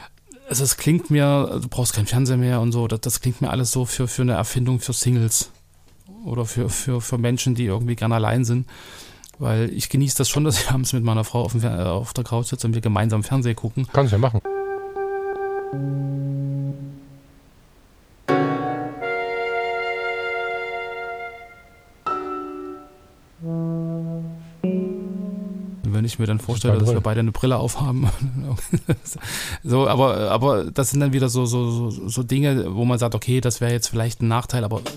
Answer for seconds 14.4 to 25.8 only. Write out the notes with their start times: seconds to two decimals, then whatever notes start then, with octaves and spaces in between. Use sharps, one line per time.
14.45 G4
14.96 G4
15.36 G4
15.73 C#3
18.28 B2 D3 D#3 C#4 F#4
19.01 F#3 A#4 F5
22.06 D4 F#4 G4 E6
23.39 E3
24.64 F#3 G#3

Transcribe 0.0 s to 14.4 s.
also es klingt mir, du brauchst keinen Fernseher mehr und so, das, das klingt mir alles so für, für eine Erfindung für Singles oder für, für, für Menschen, die irgendwie gerne allein sind. Weil ich genieße das schon, dass ich abends mit meiner Frau auf, dem, auf der Couch sitze und wir gemeinsam Fernsehen gucken. Kannst du ja machen.